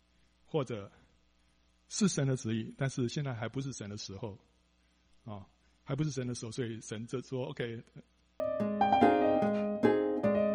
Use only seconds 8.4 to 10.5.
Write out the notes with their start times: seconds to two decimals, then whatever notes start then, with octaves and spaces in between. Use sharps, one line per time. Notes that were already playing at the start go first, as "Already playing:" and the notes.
Already playing: D5 D#5
8.60 G#3
8.81 G5
8.92 G5
9.01 C4 D#4 G#4 F5
9.21 D#5
9.42 G#3
9.83 C4 D#4 G#4
10.23 G#3 D5
10.35 D#5